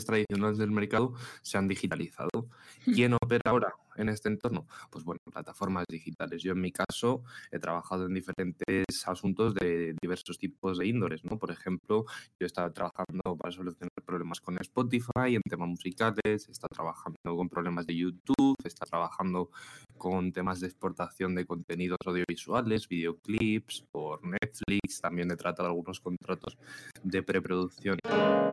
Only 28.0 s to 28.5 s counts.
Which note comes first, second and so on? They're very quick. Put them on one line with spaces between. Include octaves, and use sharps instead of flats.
A#3 D4 G#3 E3 C#3